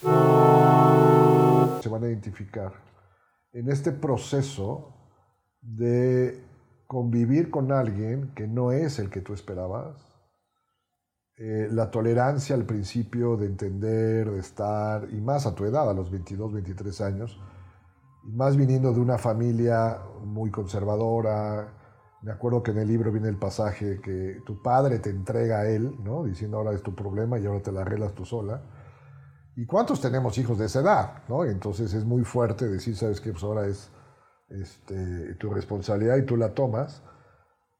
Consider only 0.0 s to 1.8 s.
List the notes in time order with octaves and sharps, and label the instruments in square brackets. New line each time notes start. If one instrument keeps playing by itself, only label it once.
[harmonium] C3 D#3 F#4 A4